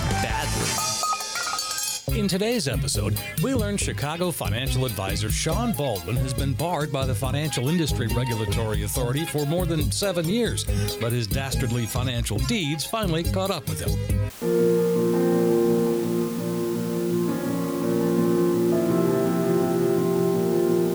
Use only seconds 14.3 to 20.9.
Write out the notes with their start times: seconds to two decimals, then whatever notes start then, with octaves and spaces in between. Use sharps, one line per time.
14.42 F3 A#3
14.60 A#2
14.78 F3
14.96 A#2
15.14 F3 C4
15.32 A#2
15.50 F3
15.68 A#2
15.85 F3
16.03 A#2
16.21 F3
16.39 A#2
16.58 F3
16.75 A#2
16.93 F3
17.11 A#2
17.28 F3 C#4
17.46 A#2
17.64 F3
17.82 A#2
18.01 F3
18.18 A#2
18.35 F3
18.54 A#2
18.71 F3 E4
18.90 C3
19.08 F3
19.26 C3
19.44 F3
19.62 C3
19.79 F3
19.98 C3
20.15 F3
20.34 A#2
20.52 F3
20.69 A#2